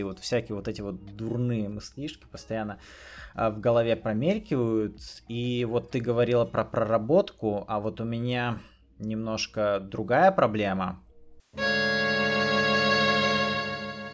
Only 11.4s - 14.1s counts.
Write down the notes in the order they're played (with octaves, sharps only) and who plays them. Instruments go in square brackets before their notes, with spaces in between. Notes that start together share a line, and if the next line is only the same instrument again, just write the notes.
[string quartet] D2 G#2 C#5 F5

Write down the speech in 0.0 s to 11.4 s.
вот всякие вот эти вот дурные мыслишки постоянно а, в голове промелькивают. И вот ты говорила про проработку, а вот у меня немножко другая проблема.